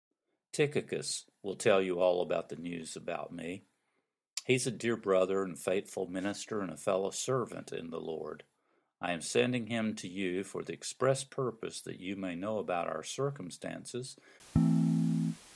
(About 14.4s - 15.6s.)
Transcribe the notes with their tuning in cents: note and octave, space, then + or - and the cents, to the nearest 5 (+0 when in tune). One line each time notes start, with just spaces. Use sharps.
E3 +0 A3 +20 C4 +0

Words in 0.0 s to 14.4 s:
Tychicus will tell you all about the news about me. He's a dear brother and faithful minister and a fellow servant in the Lord. I am sending him to you for the express purpose that you may know about our circumstances